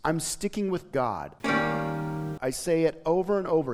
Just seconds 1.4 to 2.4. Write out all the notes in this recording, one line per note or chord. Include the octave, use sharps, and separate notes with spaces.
D#3 G3 A#3 C#4